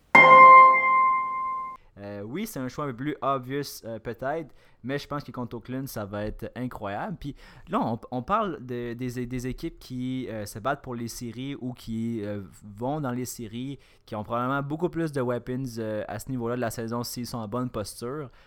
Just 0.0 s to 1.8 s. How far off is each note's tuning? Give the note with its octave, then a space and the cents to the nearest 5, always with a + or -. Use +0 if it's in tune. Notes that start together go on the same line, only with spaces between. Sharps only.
C6 +0